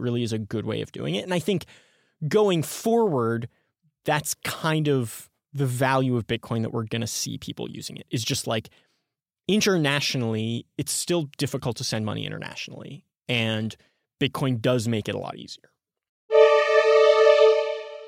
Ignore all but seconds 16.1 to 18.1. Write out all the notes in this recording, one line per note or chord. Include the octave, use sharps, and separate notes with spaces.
A4 D5 D#5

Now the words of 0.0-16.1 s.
really is a good way of doing it. And I think going forward, that's kind of the value of Bitcoin that we're going to see people using it is just like internationally, it's still difficult to send money internationally. And Bitcoin does make it a lot easier.